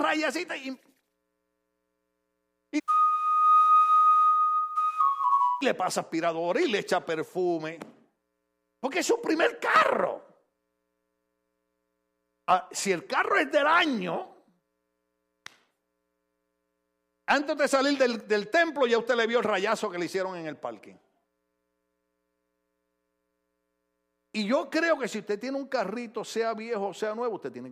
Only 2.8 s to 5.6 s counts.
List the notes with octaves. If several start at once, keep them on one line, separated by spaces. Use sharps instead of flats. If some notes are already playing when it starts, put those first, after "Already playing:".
D#6
D#6
C#6
B5
C#6
B5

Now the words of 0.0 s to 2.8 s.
rayacita y, y